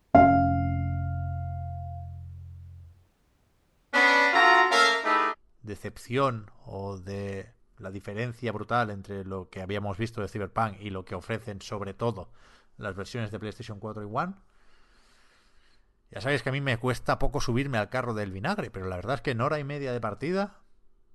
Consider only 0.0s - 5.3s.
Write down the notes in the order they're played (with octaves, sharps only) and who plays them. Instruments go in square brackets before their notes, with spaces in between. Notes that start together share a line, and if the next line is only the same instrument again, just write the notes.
[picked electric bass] F1 C#4 [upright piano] F5
[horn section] B3 C#4 D4
D3 F4 F#4 A#5
A3 A#3 C#4 A#4 E5 F5
A3 D#4 E4 G4 G#4 B4